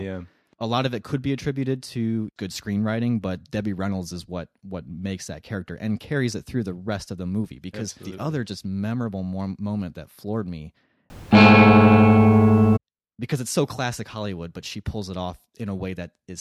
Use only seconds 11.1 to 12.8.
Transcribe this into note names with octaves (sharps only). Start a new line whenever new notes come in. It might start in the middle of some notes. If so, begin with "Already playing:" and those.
G#2 G#3 A3